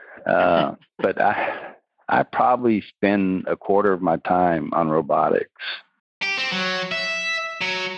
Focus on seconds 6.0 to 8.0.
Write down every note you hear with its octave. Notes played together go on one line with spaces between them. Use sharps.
G4
C4
F#3
E5
F#3